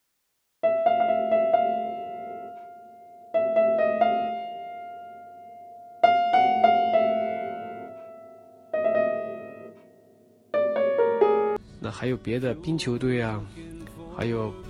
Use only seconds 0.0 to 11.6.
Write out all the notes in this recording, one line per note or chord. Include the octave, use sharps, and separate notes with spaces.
E5
F5
F5
E5
E5
F5
E5
E5
D#5
F5
F5
F#5
F5
E5
D#5
E5
D#5
D5
C#5
A#4
G#4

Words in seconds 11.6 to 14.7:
那还有别的冰球队啊，还有